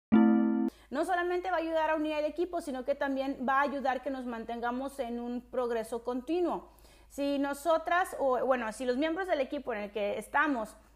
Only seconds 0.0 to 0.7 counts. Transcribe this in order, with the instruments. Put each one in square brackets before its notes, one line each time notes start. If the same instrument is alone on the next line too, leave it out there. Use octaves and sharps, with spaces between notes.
[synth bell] A3 C4 E4